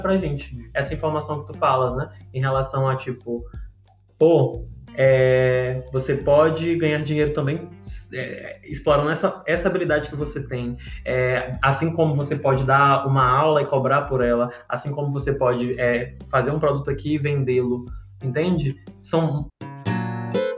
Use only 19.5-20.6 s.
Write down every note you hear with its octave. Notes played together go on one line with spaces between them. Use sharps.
C#3
A#2 F#3 D4
A4 B4 C5